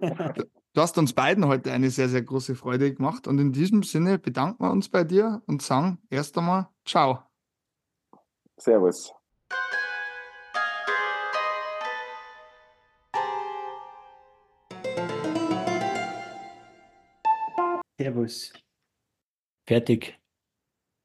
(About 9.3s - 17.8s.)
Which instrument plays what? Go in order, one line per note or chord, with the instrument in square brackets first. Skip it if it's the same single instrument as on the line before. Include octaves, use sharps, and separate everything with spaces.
[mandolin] C5 F#5
B4 G#5
D#5 F5 G#5
G#4 B4 C5 D5
D#5 B5 C6
A4 B4
[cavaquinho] G4 G#4 C5 [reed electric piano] A5 A#5
[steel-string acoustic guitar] F#3
C5
F3
D3
D#4
E4
F#3
F4
G4
F5
[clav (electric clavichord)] A5
F4